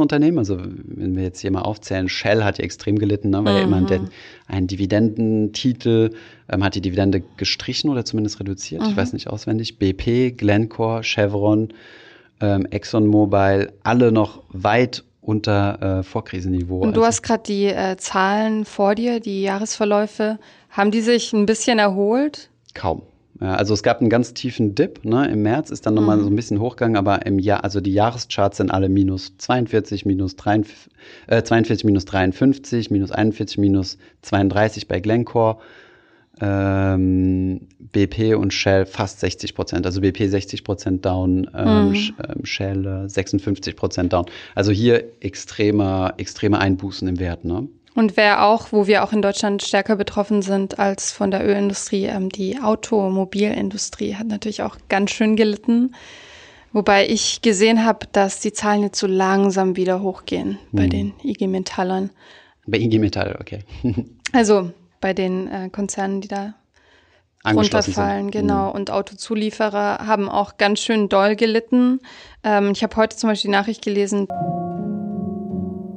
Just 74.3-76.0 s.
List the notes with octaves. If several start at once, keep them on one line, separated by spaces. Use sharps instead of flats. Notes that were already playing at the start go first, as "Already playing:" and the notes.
Already playing: F#2 C#5 F5
F3
G#3
F#2
F#2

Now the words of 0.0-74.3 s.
Unternehmen, also wenn wir jetzt hier mal aufzählen, Shell hat ja extrem gelitten, ne, weil ja immer ein, ein Dividendentitel ähm, hat die Dividende gestrichen oder zumindest reduziert. Ich weiß nicht auswendig. BP, Glencore, Chevron, ähm, ExxonMobil, alle noch weit unter äh, Vorkrisenniveau. Und du Also- hast gerade die äh, Zahlen vor dir, die Jahresverläufe. Haben die sich ein bisschen erholt? Kaum. Ja, also es gab einen ganz tiefen Dip, ne? Im März ist dann nochmal so ein bisschen hochgegangen, aber im Jahr, also die Jahrescharts sind alle minus 42, minus 43, äh, 42, minus 53, minus 41, minus 32 bei Glencore. Ähm, BP und Shell fast 60 Prozent, also BP 60 Prozent down, ähm, Sh- ähm, Shell äh, 56 Prozent down. Also hier extreme, extreme Einbußen im Wert, ne? Und wer auch, wo wir auch in Deutschland stärker betroffen sind als von der Ölindustrie, ähm, die Automobilindustrie hat natürlich auch ganz schön gelitten. Wobei ich gesehen habe, dass die Zahlen jetzt so langsam wieder hochgehen bei den IG Metallern. Bei IG Metall, okay. Also bei den äh, Konzernen, die da runterfallen, sind. genau. Und Autozulieferer haben auch ganz schön doll gelitten. Ähm, ich habe heute zum Beispiel die Nachricht gelesen,